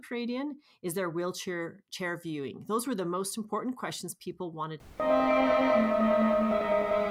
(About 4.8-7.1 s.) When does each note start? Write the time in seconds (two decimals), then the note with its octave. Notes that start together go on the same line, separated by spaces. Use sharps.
5.00 C4 D#5
5.10 E5
5.20 D#5
5.30 E5
5.40 D#5
5.50 E5
5.61 D#5
5.70 A3 E5
5.81 D#5
5.91 E5
6.00 D#5
6.11 E5
6.22 D#5
6.31 E5
6.41 D#5
6.49 G#3 E5
6.61 D#5
6.71 E5
6.81 D#5
6.91 E5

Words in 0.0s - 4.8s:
parade in is there wheelchair chair viewing those were the most important questions people wanted